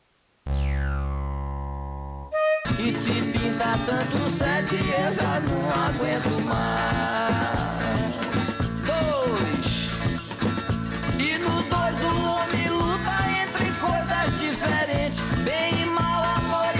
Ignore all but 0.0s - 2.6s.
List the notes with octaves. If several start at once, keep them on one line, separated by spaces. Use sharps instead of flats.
C#2
D#5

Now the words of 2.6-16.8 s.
E se pinta tanto sete, eu já não aguento mais.